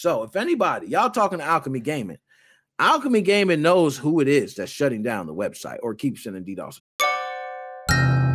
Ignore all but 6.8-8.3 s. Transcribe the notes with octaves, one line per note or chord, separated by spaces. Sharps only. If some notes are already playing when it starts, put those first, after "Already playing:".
C5 D5 F#5 D6 C#7
E2 C3 G#5 E6 F6 G6 A#6